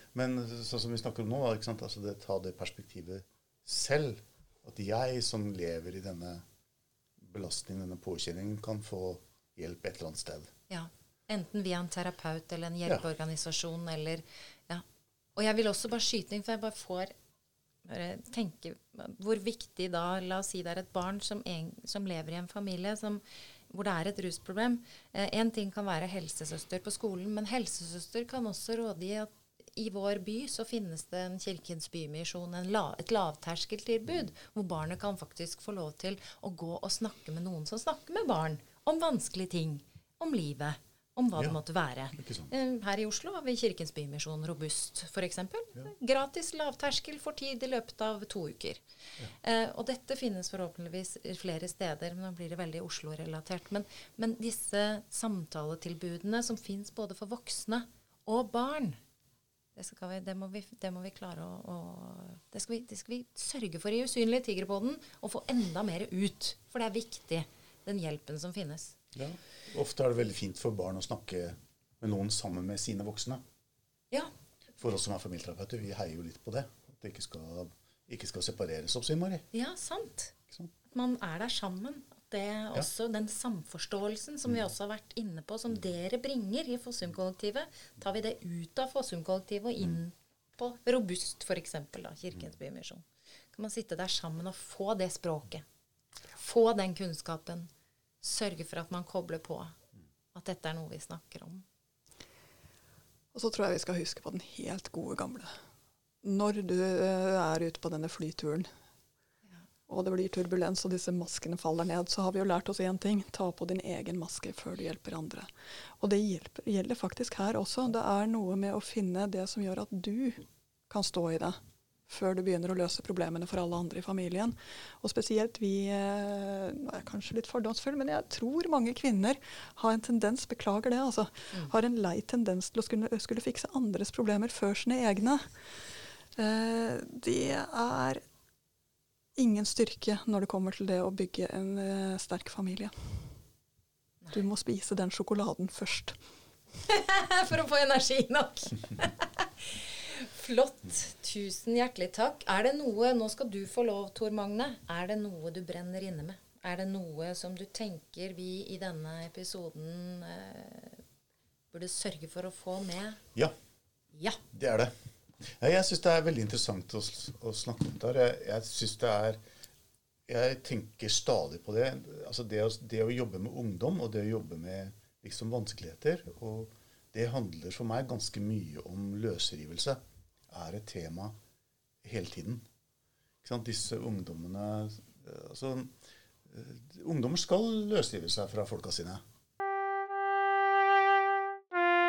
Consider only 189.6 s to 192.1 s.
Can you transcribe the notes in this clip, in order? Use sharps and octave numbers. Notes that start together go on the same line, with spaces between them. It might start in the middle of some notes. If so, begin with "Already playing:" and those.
Already playing: G4
G4
F4